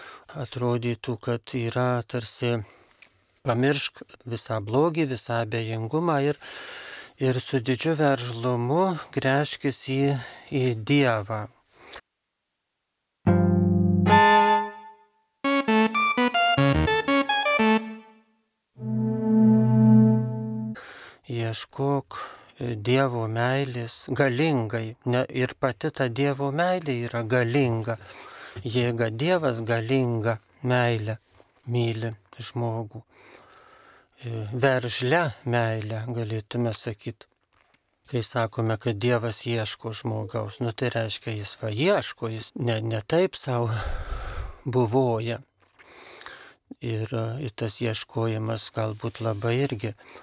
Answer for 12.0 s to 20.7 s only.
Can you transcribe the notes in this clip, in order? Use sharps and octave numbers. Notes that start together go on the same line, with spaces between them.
G2 F3
G#3 A5
C#4
A3
D6
B3
F5
C#3
D#2
A4
C#4
G#5
D5
A3
B2 A3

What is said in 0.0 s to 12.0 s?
atrodytų, kad yra tarsi pamiršk visą blogį, visą abejingumą ir ir su didžiu veržlumu greškis į, į Dievą.